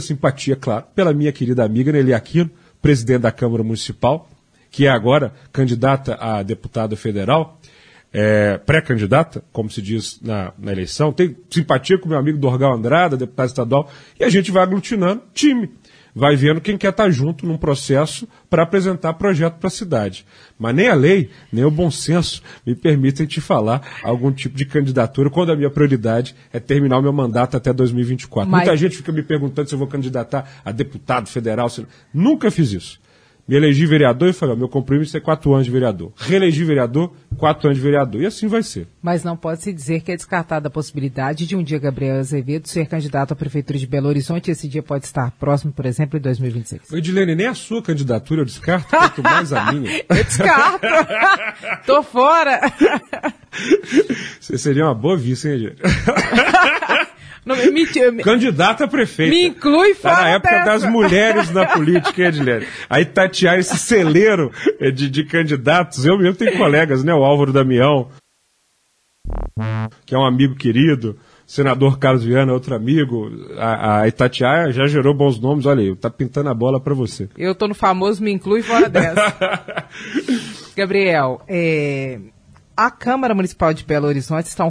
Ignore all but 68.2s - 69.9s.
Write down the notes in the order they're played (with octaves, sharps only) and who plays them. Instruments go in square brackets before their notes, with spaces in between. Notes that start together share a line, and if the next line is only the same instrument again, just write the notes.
[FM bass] D#1
A2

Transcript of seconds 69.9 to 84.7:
que é um amigo querido. senador Carlos Viana, outro amigo, a, a Itatiaia já gerou bons nomes. Olha aí, tá pintando a bola para você. Eu tô no famoso me inclui fora dessa. Gabriel, é, a Câmara Municipal de Belo Horizonte está um